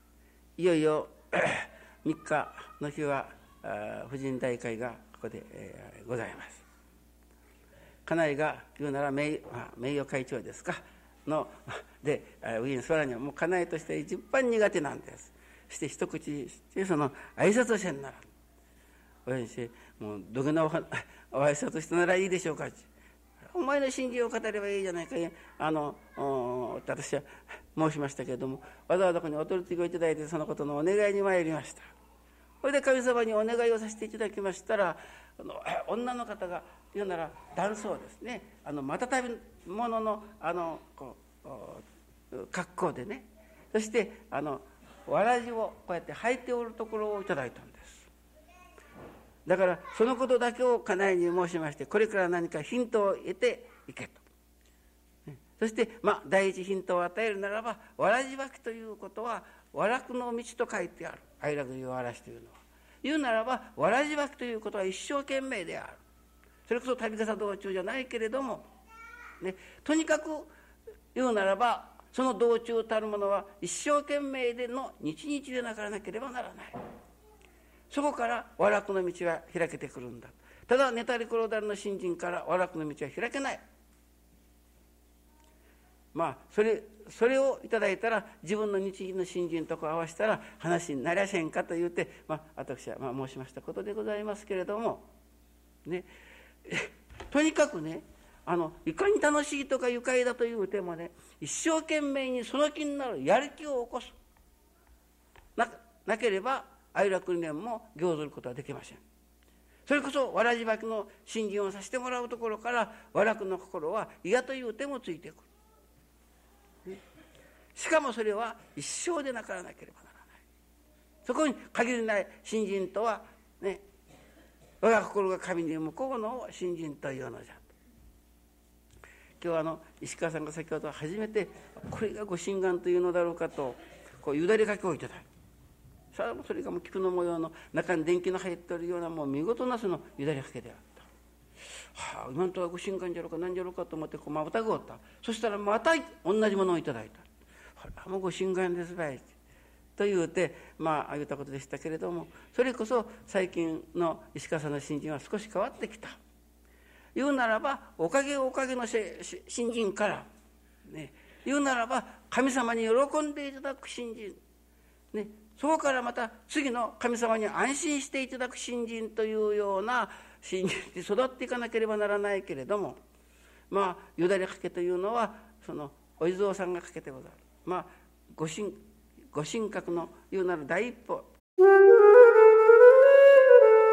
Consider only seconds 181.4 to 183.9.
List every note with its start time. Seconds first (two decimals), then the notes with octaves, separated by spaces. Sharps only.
181.58 F#4
181.64 G4
181.87 A#4
181.99 G#4
182.14 B4
182.23 A#4
182.33 A4
182.57 A4
182.68 A#4
182.79 B4
182.91 C5
183.03 C#5
183.37 C5
183.49 B4
183.60 A4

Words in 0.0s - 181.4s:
いよいよ 3日の日は 婦人大会がここで、えー、ございます。家内が言うなら名名誉会長ですか？ので上に空にはもう家内として一番苦手なんです。そして一口してその挨拶をせんなら親にしてもうどげなおお挨拶してならいいでしょうか？お前の信心を語ればいいじゃないかあの私は申しましたけれどもわざわざここにお取り次ぎをいただいてそのことのお願いに参りました。それで神様にお願いをさせていただきましたらあの女の方が言うなら男装ですね。あのたび物のあのこう格好でね。そしてあのわらじをこうやって履いておるところをいただいたんです。だからそのことだけを家内に申しましてこれから何かヒントを得ていけと。そして、まあ、第一ヒントを与えるならばわらじ履きということは和楽の道と書いてある。愛楽いうわらしというのは。言うならばわらじ履きということは一生懸命である。それこそ旅笠道中じゃないけれども、ね、とにかく言うならばその道中たるものは一生懸命での日々でなからなければならない。そこから和楽の道は開けてくるんだ。ただネタリクロダルの新人から和楽の道は開けない。まあそれそれをいただいたら自分の日銀の新人とこ合わせたら話になりゃせんかと言うて、まあ、私はまあ申しましたことでございますけれどもね。とにかくねあのいかに楽しいとか愉快だというてもね一生懸命にその気になるやる気を起こす。ななければ愛楽理念も行ずることはできません。それこそわらじばきの新人をさせてもらうところから和楽の心は嫌という手もついてくる、しかもそれは一生でなからなければならない。そこに限りない新人とはね我が心が神に向こうの新人というのじゃ。今日あの石川さんが先ほど初めてこれがご神願というのだろうかとこうゆだれかけをいただいたそれがもう菊の模様の中に電気の入っておるようなもう見事なそのゆだれかけであったはあ今んとこご神願じゃろうか何じゃろうかと思ってこうまたぐおった。そしたらまた同じものをいただいた。これはもうご神願ですばいと言うてまあ言ったことでしたけれどもそれこそ最近の石川さんの信心は少し変わってきた。言うならばおかげおかげの新人から、ね、言うならば神様に喜んでいただく新人、ね、そこからまた次の神様に安心していただく新人というような新人に育っていかなければならないけれどもまあよだれかけというのはそのお地蔵さんがかけてござる。まあご神ご神格の言うなら第一歩